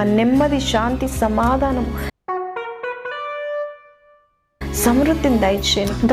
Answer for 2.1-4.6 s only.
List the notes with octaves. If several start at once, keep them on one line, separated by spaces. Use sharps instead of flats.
F#4
A#4
B4
B4
D5